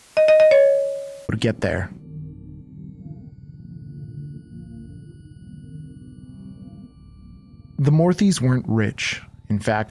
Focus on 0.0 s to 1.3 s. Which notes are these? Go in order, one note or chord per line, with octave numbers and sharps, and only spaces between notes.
D#5
D#5
D#5
C#5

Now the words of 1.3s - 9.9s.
to get there. The Morthys weren't rich. In fact,